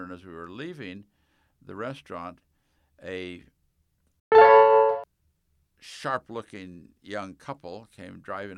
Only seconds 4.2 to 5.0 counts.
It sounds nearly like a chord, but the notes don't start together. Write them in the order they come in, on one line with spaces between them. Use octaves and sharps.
A4 A5 F5 C#5 B5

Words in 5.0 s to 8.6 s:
sharp-looking young couple came driving